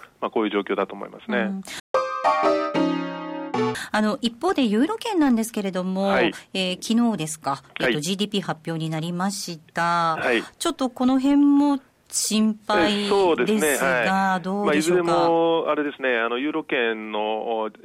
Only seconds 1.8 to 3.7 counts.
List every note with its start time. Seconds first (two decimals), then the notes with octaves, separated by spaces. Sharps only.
1.94 C5 D6 D#6
2.24 D#5 F5 G5 A5 C#6 D6
2.43 D#4 G4 D5 E5 D#6
2.74 F3 C#4 D#4
3.54 B2 A4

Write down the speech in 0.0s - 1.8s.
まあ、こういう状況だと思いますね、うん、